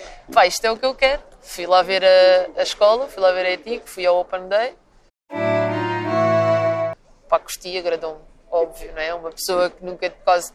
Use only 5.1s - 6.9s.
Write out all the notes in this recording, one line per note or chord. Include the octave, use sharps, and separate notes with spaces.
A2 F#3 D4 E4
D#4 F4
A2 E3 E4 F#4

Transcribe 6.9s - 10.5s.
pá, gostei, agradou-me, óbvio, não é? Uma pessoa que nunca, quase